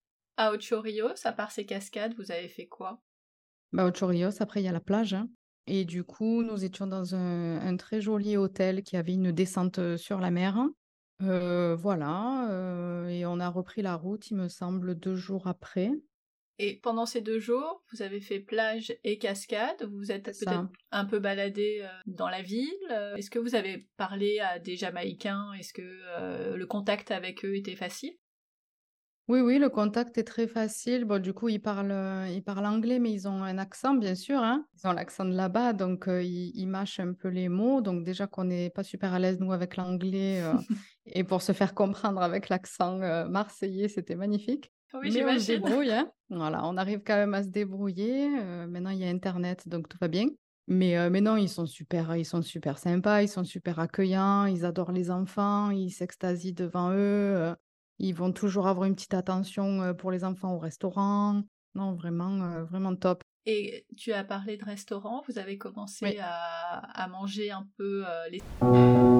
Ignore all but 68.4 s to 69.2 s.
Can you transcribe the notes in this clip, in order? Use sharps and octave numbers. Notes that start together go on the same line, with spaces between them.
B2
B2